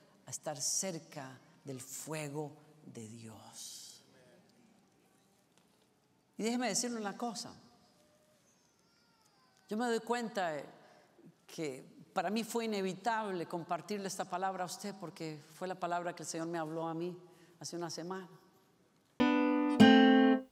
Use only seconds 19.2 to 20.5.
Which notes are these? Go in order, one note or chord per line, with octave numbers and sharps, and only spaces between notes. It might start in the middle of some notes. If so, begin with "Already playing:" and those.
Already playing: B3 D4
A3 C4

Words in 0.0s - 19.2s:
a estar cerca del fuego de Dios. Y déjeme decirle una cosa. Yo me doy cuenta que para mí fue inevitable compartirle esta palabra a usted porque fue la palabra que el Señor me habló a mí hace una semana.